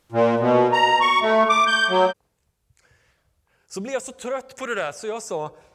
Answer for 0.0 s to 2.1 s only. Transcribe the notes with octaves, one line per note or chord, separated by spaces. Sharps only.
A#2
B2
A#5
C#6
A3
D6
G6
F#3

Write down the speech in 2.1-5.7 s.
Så blev jag så trött på det där så jag sa,